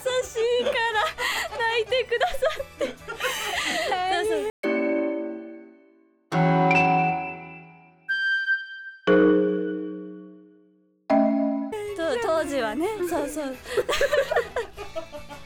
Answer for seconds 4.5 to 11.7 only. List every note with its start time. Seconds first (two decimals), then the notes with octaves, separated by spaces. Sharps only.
4.63 A#3 C#4 E4 G4 D5 C#7
6.32 E2 F#3 C#4 G5 B5
6.71 D7 E7
8.09 G6
9.07 F#3 D#4 G#4 A#4 C5
11.10 A3 C#4 D#5 E5 G5